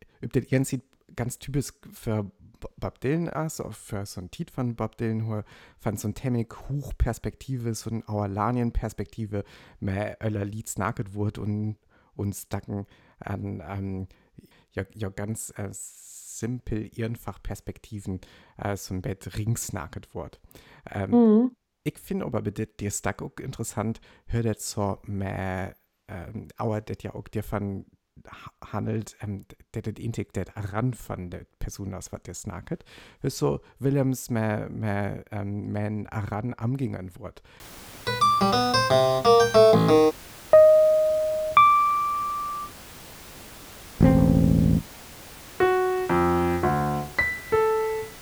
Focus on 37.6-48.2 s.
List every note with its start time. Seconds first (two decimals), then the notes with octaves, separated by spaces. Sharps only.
38.07 B4
38.21 D6
38.41 G3
38.53 B3
38.74 C5
38.90 C3
39.25 A#3
39.40 G5
39.55 A3
39.73 A1
39.89 D#3
40.53 D#5
41.57 D6
44.01 E1 A1 C4
45.60 F#4
46.09 F2
46.63 D2
47.19 B6
47.52 A4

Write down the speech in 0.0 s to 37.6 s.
üb det irgendwie ganz typisch für Bob Dylan ist, für so ein Titel von Bob Dylan, wo von so ein Temmig Hochperspektive, so ein Auerlanien-Perspektive, mehr öller Lieds nacket wird und und stacken an, an ja, ja ganz äh, simpel einfach Perspektiven äh, so ein Bett rings nacket wird. Ähm, Mhm. ich finde aber bitte dir Stuck auch interessant, hört jetzt so mehr, ähm, aber das ja auch davon ha- handelt, ähm, der intik der ran von der Person aus, was der snacket, ist so Willems mehr, mehr, ähm, mehr aran amgingen wird.